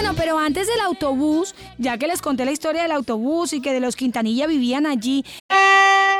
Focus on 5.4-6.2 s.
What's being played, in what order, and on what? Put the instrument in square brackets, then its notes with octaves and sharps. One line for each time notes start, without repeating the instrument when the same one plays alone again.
[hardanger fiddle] G4